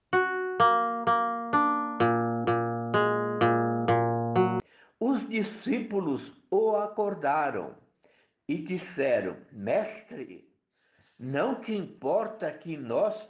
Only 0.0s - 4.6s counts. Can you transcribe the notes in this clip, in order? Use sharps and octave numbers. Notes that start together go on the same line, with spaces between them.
F#4
A#3
A#3
D4
A#2
A#2
G#3
A#2
A#2
F#3